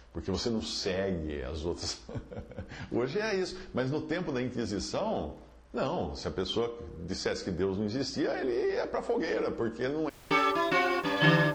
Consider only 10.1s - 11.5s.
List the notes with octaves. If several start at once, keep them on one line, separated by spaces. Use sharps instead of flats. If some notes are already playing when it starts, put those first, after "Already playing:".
C#4 G4 A4
E4
C4 F4 F#4
G2 C#4
D3 E3 D4